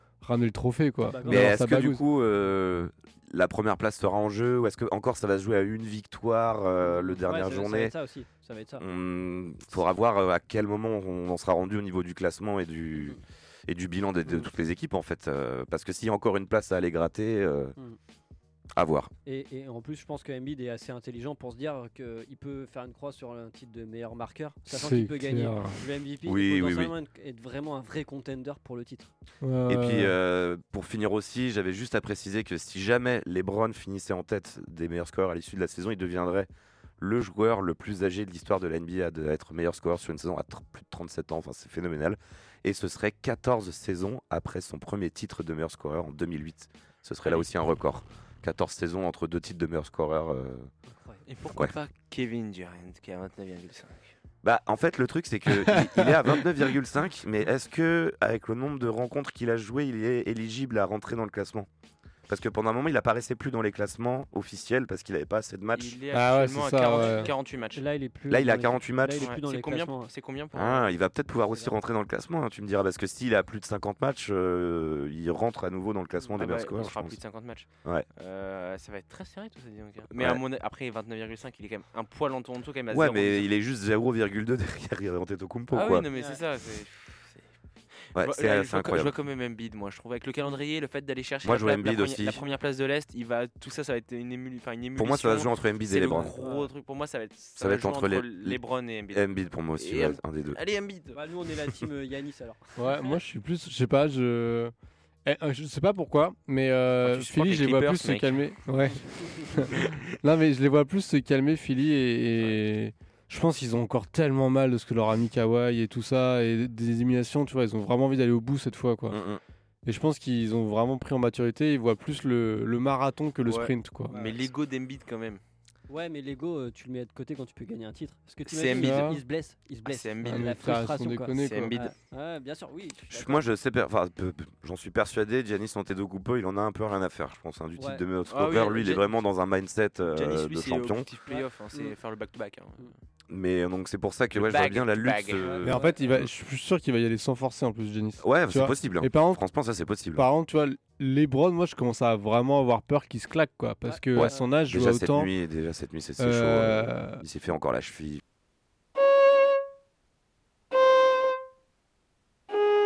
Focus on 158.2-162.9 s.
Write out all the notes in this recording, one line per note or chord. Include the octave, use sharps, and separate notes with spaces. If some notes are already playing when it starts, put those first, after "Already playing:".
C#5
C5
G#4